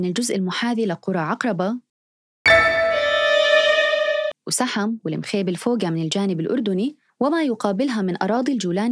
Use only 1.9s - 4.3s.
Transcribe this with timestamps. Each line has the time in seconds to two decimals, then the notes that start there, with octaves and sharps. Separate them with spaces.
2.46 E5 A6 C#7
2.92 D5 D#5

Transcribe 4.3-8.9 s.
وسحم والمخيب الفوقة من الجانب الأردني وما يقابلها من أراضي الجولان